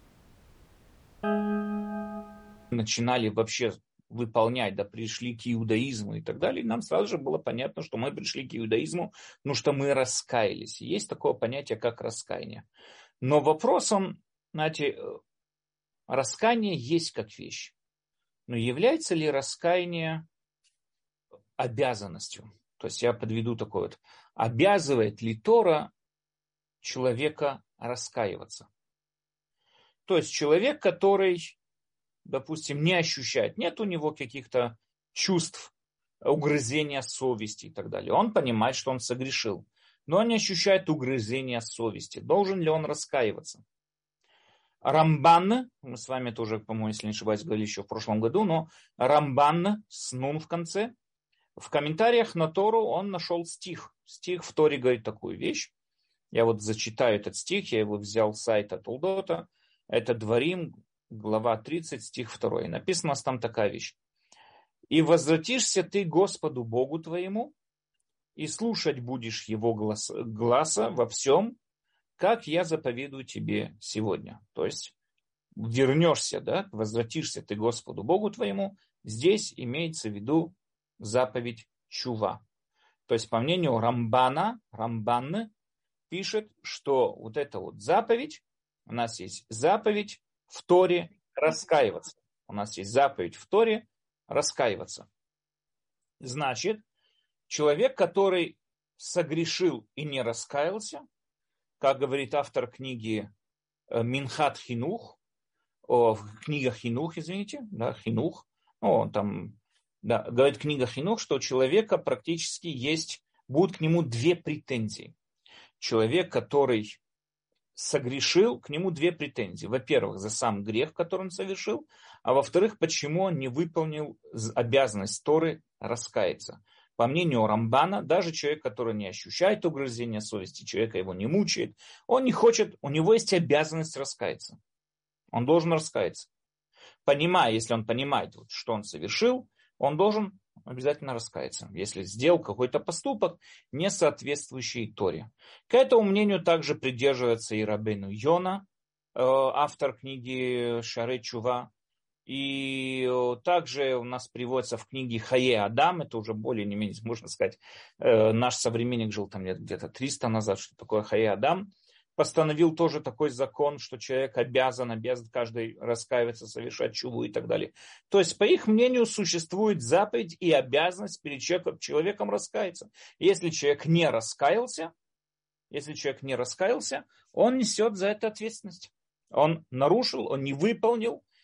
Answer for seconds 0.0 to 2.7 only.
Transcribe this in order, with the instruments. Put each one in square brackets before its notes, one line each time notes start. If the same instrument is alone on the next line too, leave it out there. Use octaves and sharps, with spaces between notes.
[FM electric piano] G#3 E5 G#5 D#6 G6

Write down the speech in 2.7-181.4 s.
начинали вообще выполнять, да, пришли к иудаизму и так далее, нам сразу же было понятно, что мы пришли к иудаизму, ну что мы раскаялись. Есть такое понятие, как раскаяние. Но вопросом, знаете, э, раскаяние есть как вещь. Но является ли раскаяние обязанностью? То есть я подведу такое вот. Обязывает ли Тора человека раскаиваться? То есть человек, который допустим, не ощущает, нет у него каких-то чувств, угрызения совести и так далее. Он понимает, что он согрешил, но он не ощущает угрызения совести. Должен ли он раскаиваться? Рамбан, мы с вами тоже, по-моему, если не ошибаюсь, говорили еще в прошлом году, но Рамбан с нун в конце, в комментариях на Тору он нашел стих. Стих в Торе говорит такую вещь. Я вот зачитаю этот стих, я его взял с сайта Тулдота. Это Дворим, глава 30, стих 2. Написано там такая вещь. «И возвратишься ты Господу Богу твоему, и слушать будешь Его глаз, гласа во всем, как я заповедую тебе сегодня». То есть вернешься, да, возвратишься ты Господу Богу твоему, здесь имеется в виду заповедь чува. То есть, по мнению Рамбана, Рамбанны пишет, что вот эта вот заповедь, у нас есть заповедь в Торе раскаиваться. У нас есть заповедь в Торе раскаиваться. Значит, человек, который согрешил и не раскаялся, как говорит автор книги э, Минхат Хинух, о, книга Хинух, извините, да, Хинух, ну, там, да, говорит книга Хинух, что у человека практически есть, будут к нему две претензии. Человек, который согрешил, к нему две претензии. Во-первых, за сам грех, который он совершил, а во-вторых, почему он не выполнил обязанность Торы раскаяться. По мнению Рамбана, даже человек, который не ощущает угрызения совести, человека его не мучает, он не хочет, у него есть обязанность раскаяться. Он должен раскаяться. Понимая, если он понимает, вот, что он совершил, он должен обязательно раскаяться, если сделал какой-то поступок, не соответствующий Торе. К этому мнению также придерживается и Рабену Йона, э, автор книги Шаре Чува, и э, также у нас приводится в книге Хае Адам, это уже более не менее, можно сказать, э, наш современник жил там где-то 300 назад, что такое Хае Адам постановил тоже такой закон, что человек обязан, обязан каждый раскаиваться, совершать чуву и так далее. То есть, по их мнению, существует заповедь и обязанность перед человеком, человеком раскаяться. Если человек не раскаялся, если человек не раскаялся, он несет за это ответственность. Он нарушил, он не выполнил,